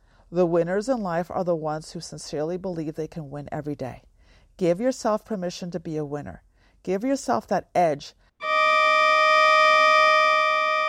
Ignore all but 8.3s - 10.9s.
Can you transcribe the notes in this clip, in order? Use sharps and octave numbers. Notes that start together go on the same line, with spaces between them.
D#5 D6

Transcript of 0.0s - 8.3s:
The winners in life are the ones who sincerely believe they can win every day. Give yourself permission to be a winner. Give yourself that edge